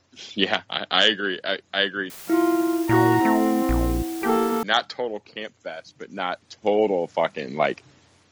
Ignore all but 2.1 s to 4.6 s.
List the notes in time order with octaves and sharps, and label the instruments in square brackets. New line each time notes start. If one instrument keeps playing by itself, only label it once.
[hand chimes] E4 [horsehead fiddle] F4
[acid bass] A#2 [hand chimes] E4 F#5 [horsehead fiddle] F#4 A#5
[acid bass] A3 [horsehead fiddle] C4
[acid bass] A#1
[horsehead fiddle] A#3 A4 [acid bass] G4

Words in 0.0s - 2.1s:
Yeah, I, I agree. I, I agree.